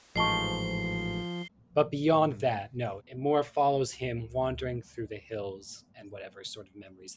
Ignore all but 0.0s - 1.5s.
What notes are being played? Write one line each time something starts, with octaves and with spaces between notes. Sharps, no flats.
A1 G#2 F3 D#5 A5 C#6 C7 G7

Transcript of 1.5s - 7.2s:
But beyond Mhm. that, no, it more follows him wandering through the hills and whatever sort of memories